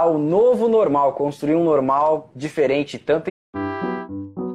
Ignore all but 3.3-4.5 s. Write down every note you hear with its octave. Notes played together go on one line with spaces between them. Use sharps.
G2 E4 G4
F#3 B3 F#4
G2
F#3 B3